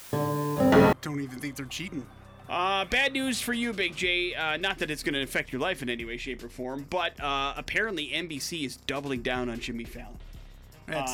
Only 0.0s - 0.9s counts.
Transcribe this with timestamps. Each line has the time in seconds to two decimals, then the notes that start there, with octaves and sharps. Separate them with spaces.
0.13 D3
0.56 E2 G2 C4
0.72 B1 C#3 A3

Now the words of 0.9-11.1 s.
don't even think they're cheating. Uh, bad news for you, Big J. Uh, not that it's going to affect your life in any way, shape, or form, but uh, apparently NBC is doubling down on Jimmy Fallon. That's